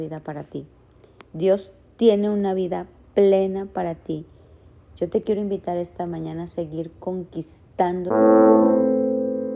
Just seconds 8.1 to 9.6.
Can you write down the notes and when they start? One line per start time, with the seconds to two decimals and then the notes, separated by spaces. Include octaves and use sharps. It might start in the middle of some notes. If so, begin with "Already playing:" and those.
Already playing: A2 A3 B3
8.19 C4
8.34 B3
8.48 A3
8.63 C4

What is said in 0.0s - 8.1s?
vida para ti. Dios tiene una vida plena para ti. Yo te quiero invitar esta mañana a seguir conquistando